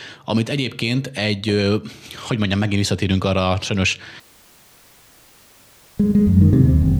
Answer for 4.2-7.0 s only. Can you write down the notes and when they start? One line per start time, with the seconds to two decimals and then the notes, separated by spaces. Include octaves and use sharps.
5.99 G#3
6.15 G#3
6.27 F#2
6.41 D#3
6.53 C3
6.64 D#2
6.81 F#1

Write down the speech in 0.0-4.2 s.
amit egyébként egy, ö, hogy mondjam, megint visszatérünk arra a sajnos